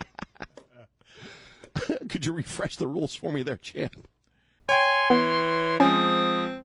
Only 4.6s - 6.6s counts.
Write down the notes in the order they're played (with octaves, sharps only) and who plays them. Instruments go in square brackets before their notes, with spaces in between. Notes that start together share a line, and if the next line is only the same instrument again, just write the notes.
[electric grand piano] C#5 G5 [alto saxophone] G#5 [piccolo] C6
[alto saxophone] E3 [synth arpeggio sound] B3
[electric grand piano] F3 G#3 [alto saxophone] C4 [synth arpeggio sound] C#4 G#5 [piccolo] D#6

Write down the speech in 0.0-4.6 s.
Could you refresh the rules for me there, champ?